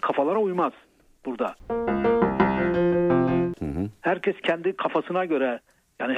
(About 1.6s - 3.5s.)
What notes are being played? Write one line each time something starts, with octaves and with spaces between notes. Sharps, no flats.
A#3
C#2
A#3
C2
C2
F3
F3
F3
C3
F3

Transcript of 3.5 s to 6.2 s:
Hı hı. Herkes kendi kafasına göre yani